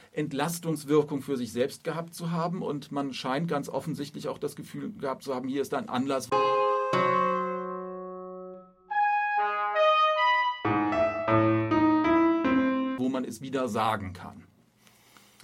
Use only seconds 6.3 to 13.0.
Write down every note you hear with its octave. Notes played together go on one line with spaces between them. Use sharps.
G#4 C5
F#3
G#5
G#3
D#5
B5
G#2
E5
A2
D#4
E4
C4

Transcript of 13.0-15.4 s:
wo man es wieder sagen kann.